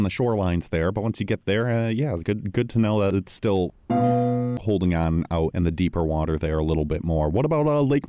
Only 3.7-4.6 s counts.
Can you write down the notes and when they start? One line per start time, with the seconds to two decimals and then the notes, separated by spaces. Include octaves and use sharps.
3.90 B2 F5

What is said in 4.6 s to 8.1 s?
holding on out in the deeper water there a little bit more. What about uh, Lake